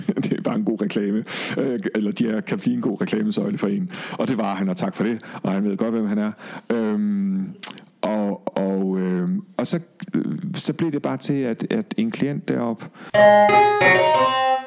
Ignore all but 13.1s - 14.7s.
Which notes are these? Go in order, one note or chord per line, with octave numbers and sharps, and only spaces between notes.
G#3
G#4
F#3
D#4
C4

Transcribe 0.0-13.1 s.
det er bare en god reklame. Øh, eller de er, kan blive en god reklamesøjle for en. Og det var han, og tak for det. Og han ved godt, hvem han er. Øh, og, og, øh, og så, øh, så blev det bare til, at, at en klient derop